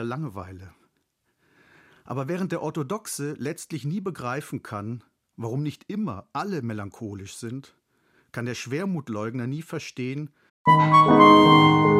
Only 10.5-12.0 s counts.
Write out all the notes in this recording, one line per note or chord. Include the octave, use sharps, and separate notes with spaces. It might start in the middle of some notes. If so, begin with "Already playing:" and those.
D#3 B5
C#6
G#3 B3 D#4
C6
D#3
G#3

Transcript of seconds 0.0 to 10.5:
Langeweile. Aber während der Orthodoxe letztlich nie begreifen kann, warum nicht immer alle melancholisch sind, kann der Schwermutleugner nie verstehen,